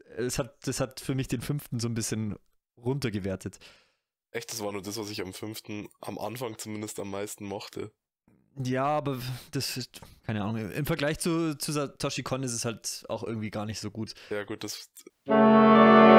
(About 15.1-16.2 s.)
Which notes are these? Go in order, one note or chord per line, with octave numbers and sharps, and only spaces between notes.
F#2 C#3 F#3 A3
D5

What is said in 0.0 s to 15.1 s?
Es hat, das hat für mich den fünften so ein bisschen runtergewertet. Echt, das war nur das, was ich am fünften, am Anfang zumindest am meisten mochte. Ja, aber das ist, keine Ahnung. Im Vergleich zu, zu Satoshi Kon ist es halt auch irgendwie gar nicht so gut. Ja, gut, das